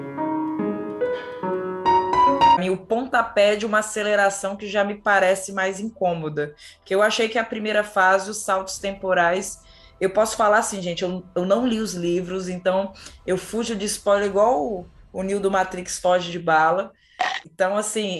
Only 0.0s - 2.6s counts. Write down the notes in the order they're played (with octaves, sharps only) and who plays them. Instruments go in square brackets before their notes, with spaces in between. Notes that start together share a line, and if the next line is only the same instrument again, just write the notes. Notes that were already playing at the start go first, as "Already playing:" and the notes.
Already playing: [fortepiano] C#3
D#4
G#3
B4
F#3
[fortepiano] F#4 [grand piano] A#5
[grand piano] B5
[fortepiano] C#4
[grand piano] A#5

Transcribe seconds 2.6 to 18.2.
mim, o pontapé de uma aceleração que já me parece mais incômoda. Que eu achei que a primeira fase, os saltos temporais. Eu posso falar assim, gente, eu, eu não li os livros, então eu fujo de spoiler igual o, o do Matrix foge de bala. Então, assim,